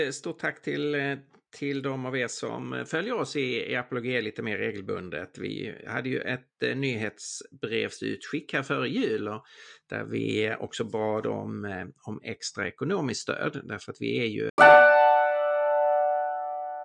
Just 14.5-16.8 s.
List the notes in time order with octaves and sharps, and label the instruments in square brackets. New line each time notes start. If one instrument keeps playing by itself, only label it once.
[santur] D5 E5 F#5 A5